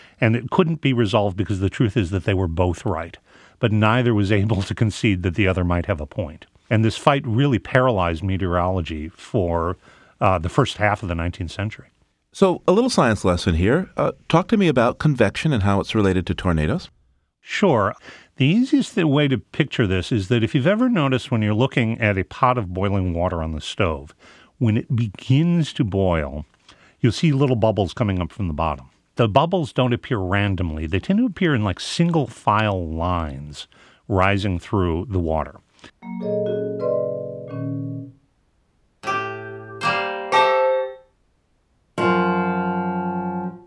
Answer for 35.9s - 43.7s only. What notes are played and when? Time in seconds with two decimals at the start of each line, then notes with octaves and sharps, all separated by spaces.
36.02 F#3 A#3
36.20 A#2 G#4 A4 C#5 D#5
36.46 C#4 F#4 G#4
36.79 C#3 B4 D5 D#5 C6
37.48 A#2 D#3 C#4
39.03 A2 G4
39.81 G3 A#3 C5
40.32 G4 A4 C5 E5 A5
41.98 F#2 F3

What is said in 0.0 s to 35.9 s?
And it couldn't be resolved because the truth is that they were both right. But neither was able to concede that the other might have a point. And this fight really paralyzed meteorology for uh, the first half of the 19th century. So, a little science lesson here. Uh, talk to me about convection and how it's related to tornadoes. Sure. The easiest way to picture this is that if you've ever noticed when you're looking at a pot of boiling water on the stove, when it begins to boil, you'll see little bubbles coming up from the bottom. The bubbles don't appear randomly, they tend to appear in like single file lines rising through the water.